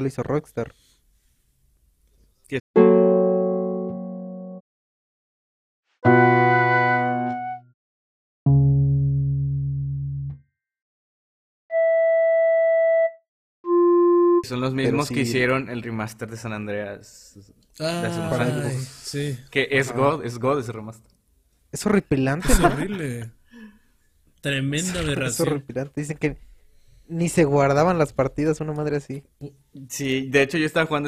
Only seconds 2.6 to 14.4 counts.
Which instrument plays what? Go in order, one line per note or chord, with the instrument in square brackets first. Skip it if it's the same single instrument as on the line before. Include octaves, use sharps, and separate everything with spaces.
[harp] F#3 A#3 C4 [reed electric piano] F#4 A4
[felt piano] B2 F4 F#4 [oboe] B4 [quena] F#5
[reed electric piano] D2 C#3
[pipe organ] E5
F4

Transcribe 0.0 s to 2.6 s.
lo hizo Rockstar. Que